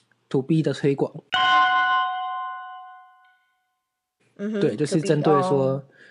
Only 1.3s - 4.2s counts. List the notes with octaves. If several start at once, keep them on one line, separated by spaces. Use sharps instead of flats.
F#5 C6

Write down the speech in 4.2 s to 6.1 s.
嗯、对，就是针对说。